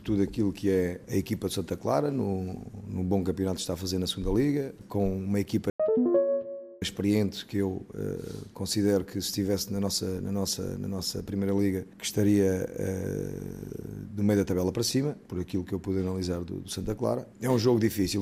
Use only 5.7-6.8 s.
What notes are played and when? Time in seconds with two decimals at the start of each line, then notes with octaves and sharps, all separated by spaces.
5.80 D#5
5.88 A4
5.97 B3
6.06 F4
6.14 C#5